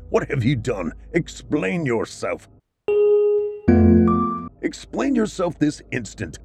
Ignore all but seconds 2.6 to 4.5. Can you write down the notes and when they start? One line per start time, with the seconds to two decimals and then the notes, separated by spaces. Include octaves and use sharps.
2.88 G#4
3.68 F2 F3 A3 B3 F4
4.08 D6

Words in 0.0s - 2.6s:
What have you done? Explain yourself.